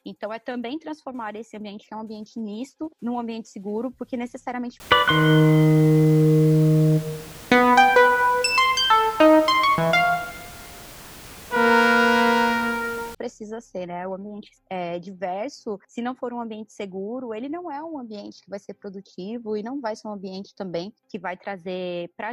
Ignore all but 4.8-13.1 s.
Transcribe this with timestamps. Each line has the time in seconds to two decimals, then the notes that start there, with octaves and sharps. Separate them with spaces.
4.92 B4 D5
5.08 D#3 C6 F#6
7.51 B3
7.77 G5
7.96 B4
8.44 E7
8.58 C6
8.77 G6
8.90 A4
9.20 D#4
9.48 C6
9.63 C#6
9.78 E3
9.93 F5
11.53 A#3 A#4 B4